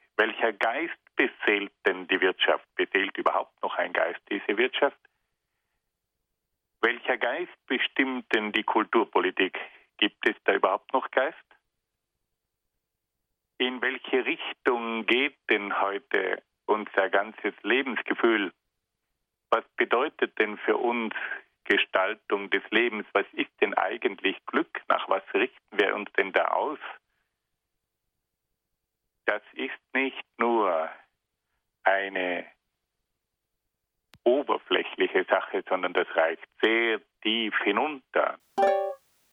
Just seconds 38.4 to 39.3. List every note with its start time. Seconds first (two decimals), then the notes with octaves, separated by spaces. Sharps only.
38.58 G4
38.62 D5
38.67 C#5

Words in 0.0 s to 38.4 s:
Welcher Geist beseelt denn die Wirtschaft? Beseelt überhaupt noch ein Geist diese Wirtschaft? Welcher Geist bestimmt denn die Kulturpolitik? Gibt es da überhaupt noch Geist? In welche Richtung geht denn heute unser ganzes Lebensgefühl? Was bedeutet denn für uns Gestaltung des Lebens? Was ist denn eigentlich Glück? Nach was richten wir uns denn da aus? Das ist nicht nur eine oberflächliche Sache, sondern das reicht sehr tief hinunter.